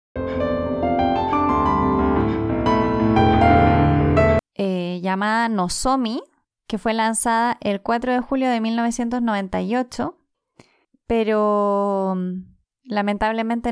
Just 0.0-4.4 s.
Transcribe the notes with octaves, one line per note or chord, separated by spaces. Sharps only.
F1 C5
E2
D5
F1
C3
F3 F5
F1 G5
C3 A5
D4 D6
D2 C6
G3 B5
C3
D2
A2
A2
B1
A3 B5
A3
A2
E1 G5
E1
F5
D3
D3
E1
E1
A3 E5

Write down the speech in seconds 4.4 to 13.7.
eh, llamada Nozomi, que fue lanzada el 4 de julio de 1998, pero mm, lamentablemente